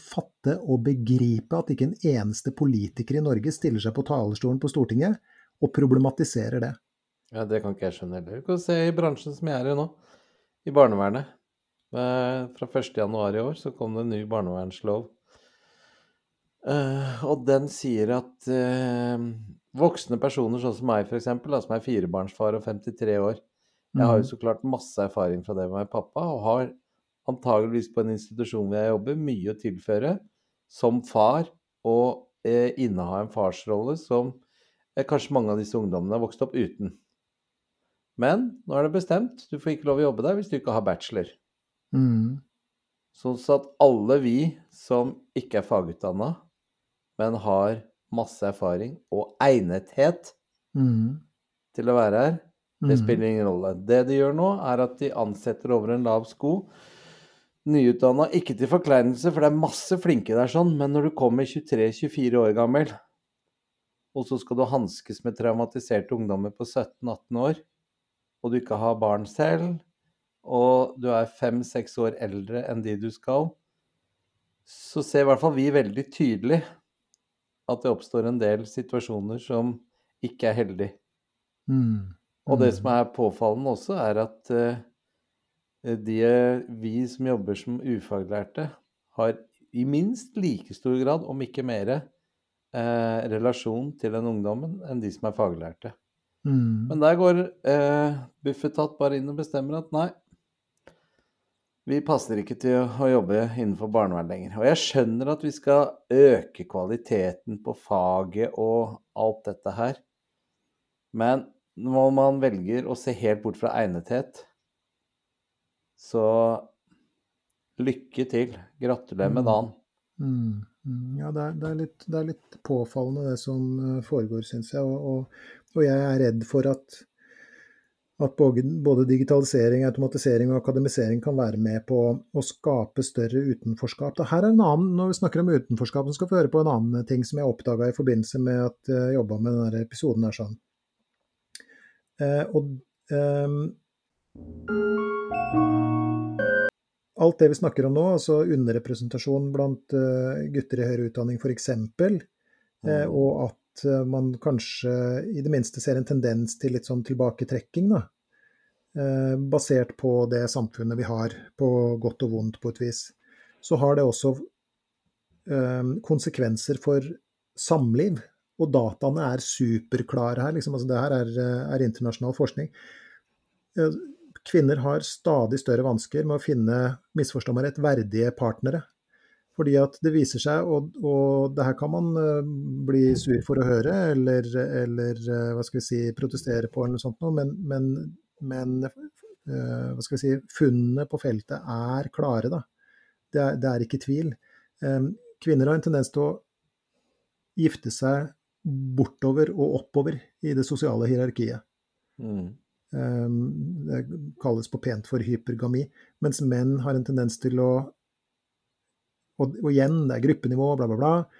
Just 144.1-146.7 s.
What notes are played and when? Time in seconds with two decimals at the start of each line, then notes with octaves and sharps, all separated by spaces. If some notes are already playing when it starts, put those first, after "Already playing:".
144.35 A#1 E2
144.68 A3 G#4 F6
144.97 C#6
145.30 B1 F5 F#5 E7
145.52 A#2 D#4 F#5 C#6
146.39 A#1 G#3 C5 C#5 F#6 G6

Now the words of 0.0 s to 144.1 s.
fatte og begripe at ikke en eneste politiker i Norge stiller seg på talerstolen på Stortinget og problematiserer det. Ja, Det kan ikke jeg skjønne heller. Du kan se i bransjen som jeg er i nå, i barnevernet. Eh, fra 1.1 i år så kom det en ny barnevernslov Uh, og den sier at uh, voksne personer sånn som meg, f.eks., som er firebarnsfar og 53 år Jeg har jo mm. så klart masse erfaring fra det med meg pappa, og har antageligvis på en institusjon hvor jeg jobber, mye å tilføre som far og inneha en farsrolle som kanskje mange av disse ungdommene har vokst opp uten. Men nå er det bestemt, du får ikke lov å jobbe der hvis du ikke har bachelor. Mm. Sånn at alle vi som ikke er fagutdanna, men har masse erfaring og egnethet Mm. til å være her. Det Mm. spiller ingen rolle. Det de gjør nå, er at de ansetter over en lav sko. Nyutdanna, ikke til forkleinelse, for det er masse flinke der sånn, men når du kommer 23-24 år gammel, og så skal du hanskes med traumatiserte ungdommer på 17-18 år, og du ikke har barn selv, og du er 5-6 år eldre enn de du skal, så ser i hvert fall vi veldig tydelig at det oppstår en del situasjoner som ikke er heldige. Mm. Og det som er påfallende også, er at eh, de, vi som jobber som ufaglærte, har i minst like stor grad, om ikke mer, eh, relasjon til den ungdommen enn de som er faglærte. Mm. Men der går eh, Bufetat bare inn og bestemmer at nei, vi passer ikke til å, jobbe innenfor barnevern lenger. Og jeg skjønner at vi skal øke kvaliteten på faget og alt dette her, men når man velger å se helt bort fra egnethet, så lykke til. Gratulerer med Mm. dagen. Mm, mm, ja, det er, det, er litt, det er litt påfallende det som eh, foregår, syns jeg. Og, og, og jeg er redd for at, at både, digitalisering, automatisering og akademisering kan være med på å skape større utenforskap. Her er en annen, Når vi snakker om utenforskap, så skal vi høre på en annen ting som jeg oppdaga i forbindelse med at jeg jobba med denne episoden. her sånn. Eh, og eh,